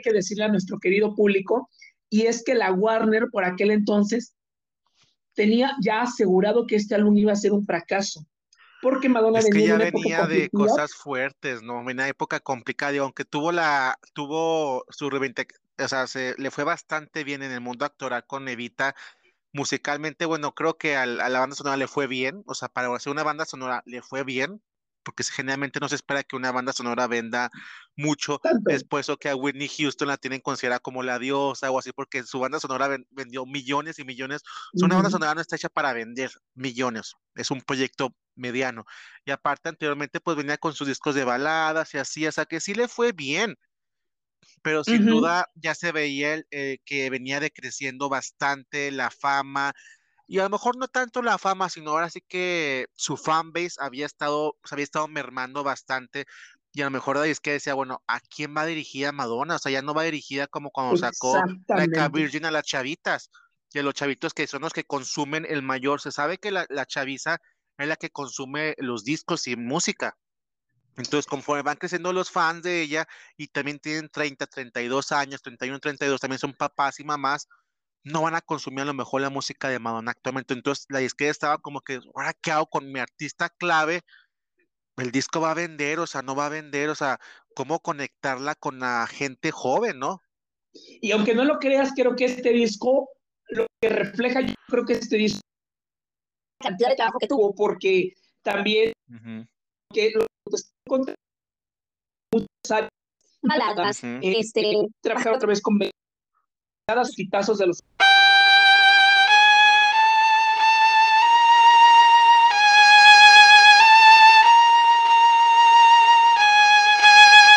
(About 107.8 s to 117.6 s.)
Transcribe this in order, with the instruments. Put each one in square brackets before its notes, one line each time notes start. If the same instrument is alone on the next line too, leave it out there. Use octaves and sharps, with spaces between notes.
[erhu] G5
G#5
A5
A5
A#5
G#5
A5
A#5
A#5
G#5
G#5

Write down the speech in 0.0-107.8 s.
que decirle a nuestro querido público, y es que la Warner por aquel entonces tenía ya asegurado que este álbum iba a ser un fracaso. Porque Madonna es que ya venía de cosas fuertes, ¿no? En una época complicada, y aunque tuvo la, tuvo su o sea, se, le fue bastante bien en el mundo actoral con Evita, musicalmente, bueno, creo que a la banda sonora le fue bien, o sea, para hacer una banda sonora le fue bien, porque generalmente no se espera que una banda sonora venda mucho, después o que a Whitney Houston la tienen considerada como la diosa o así, porque su banda sonora vendió millones y millones. una banda sonora no está hecha para vender millones, es un proyecto mediano. Y aparte, anteriormente, pues venía con sus discos de baladas y así, o sea que sí le fue bien, pero sin duda ya se veía eh, que venía decreciendo bastante la fama, y a lo mejor no tanto la fama, sino ahora sí que su fanbase había estado, se había estado mermando bastante, y a lo mejor es que decía, bueno, ¿a quién va dirigida Madonna? O sea, ya no va dirigida como cuando sacó la Virgin a las chavitas, y a los chavitos que son los que consumen el mayor, se sabe que la, la chaviza es la que consume los discos y música. Entonces, conforme van creciendo los fans de ella y también tienen 30, 32 años, 31, 32, también son papás y mamás, no van a consumir a lo mejor la música de Madonna actualmente. Entonces, la disquera estaba como que, ahora qué hago con mi artista clave, el disco va a vender, o sea, no va a vender, o sea, cómo conectarla con la gente joven, ¿no? Y aunque no lo creas, creo que este disco, lo que refleja, yo creo que este disco, la cantidad de trabajo que tuvo, porque también, que lo contra muchas baladas, este, trabajar otra vez con los hitazos de los